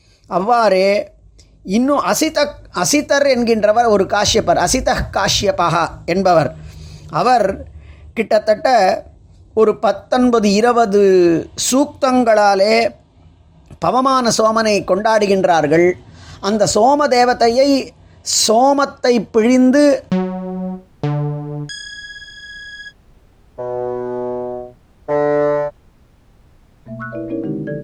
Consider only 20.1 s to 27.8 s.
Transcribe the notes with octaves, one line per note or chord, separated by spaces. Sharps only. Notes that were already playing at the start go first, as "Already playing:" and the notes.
F#3
D3
G#6
B2
D3
B2 A3 A#3 E5
C#6 E6 F#6
E4 A#4 B4 D5 E5
B3 C#4 D#4 E4 A#4 C#5
D3 D#3 G#3 C4 D#4 G4
D3 F3 A4 D5 G#6